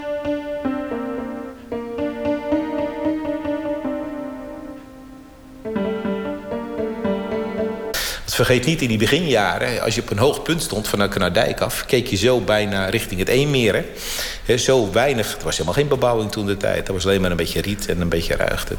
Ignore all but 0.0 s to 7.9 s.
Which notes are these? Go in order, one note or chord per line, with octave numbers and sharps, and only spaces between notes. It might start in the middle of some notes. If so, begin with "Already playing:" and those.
Already playing: D4
D4
C4
A#3
A#3
A#3
D4
D4
D#4
D4
D#4
D4
D4
D4
C4
A3
G3
A3
G3
D4
A#3
A3
G3
A3
A3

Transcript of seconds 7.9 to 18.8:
Vergeet niet, in die beginjaren, als je op een hoog punt stond... vanuit Dijk af, keek je zo bijna richting het Eemmeer. Zo weinig, het was helemaal geen bebouwing toen de tijd. Dat was alleen maar een beetje riet en een beetje ruigte.